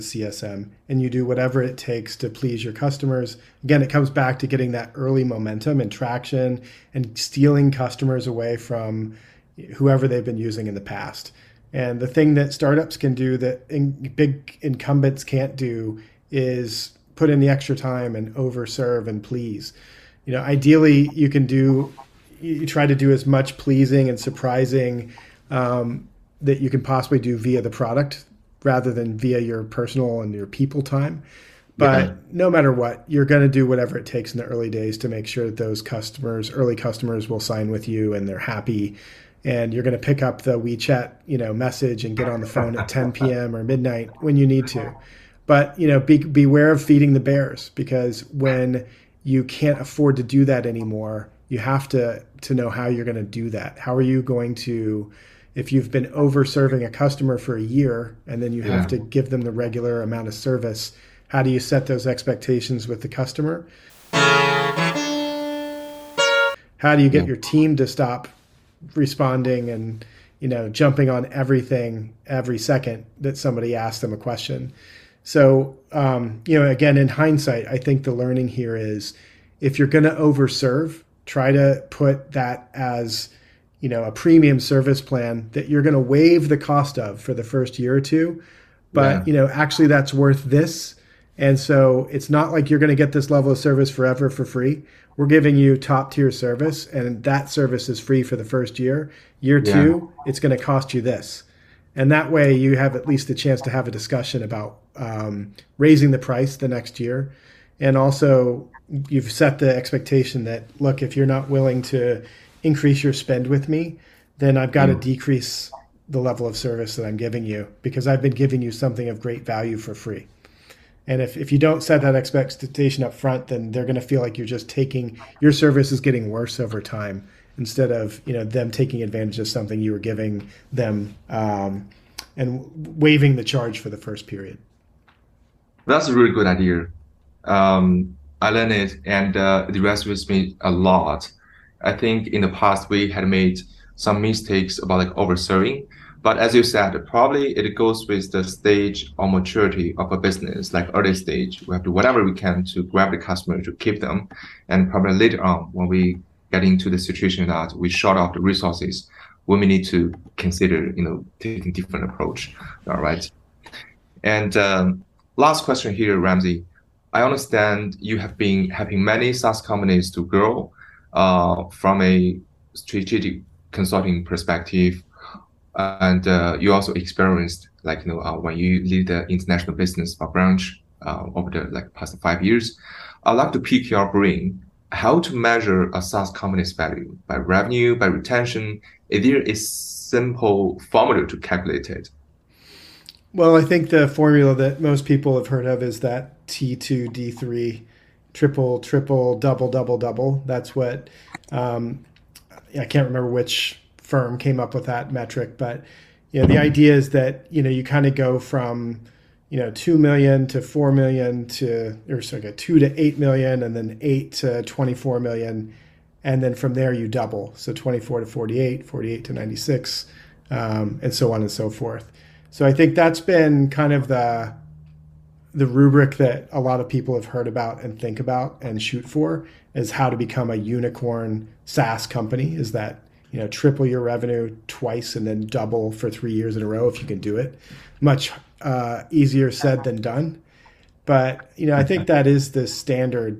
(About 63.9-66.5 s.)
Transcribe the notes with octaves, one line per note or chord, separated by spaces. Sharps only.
C#3 E3 A3
E3 F#3
D4
A#4 C#5